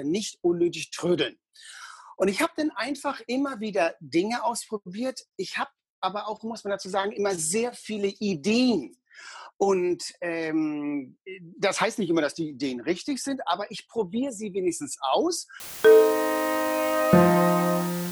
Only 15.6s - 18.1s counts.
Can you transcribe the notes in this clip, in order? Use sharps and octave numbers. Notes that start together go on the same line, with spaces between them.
C4 D#4 A4
F3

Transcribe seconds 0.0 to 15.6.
nicht unnötig trödeln. Und ich habe dann einfach immer wieder Dinge ausprobiert. Ich habe aber auch, muss man dazu sagen, immer sehr viele Ideen. Und ähm, das heißt nicht immer, dass die Ideen richtig sind, aber ich probiere sie wenigstens aus